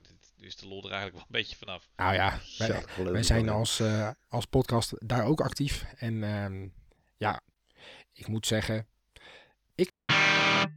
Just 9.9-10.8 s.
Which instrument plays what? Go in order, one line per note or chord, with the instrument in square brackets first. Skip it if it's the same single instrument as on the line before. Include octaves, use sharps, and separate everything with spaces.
[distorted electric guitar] D#3 G3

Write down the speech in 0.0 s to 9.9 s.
dit, nu is de lol er eigenlijk wel een beetje vanaf. Nou ja, wij, wij zijn als, uh, als podcast daar ook actief. En um, ja, ik moet zeggen, ik